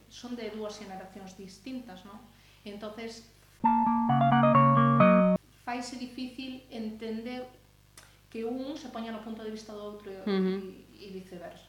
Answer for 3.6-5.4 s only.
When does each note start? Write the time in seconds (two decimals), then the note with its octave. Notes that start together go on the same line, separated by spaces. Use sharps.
3.64 A#3 A5
3.86 A#3
4.09 C#3 F#5
4.21 F5
4.32 A#3 F#5
4.43 D#5
4.54 C#3 C#5
4.77 A#3
5.00 F#3 D#5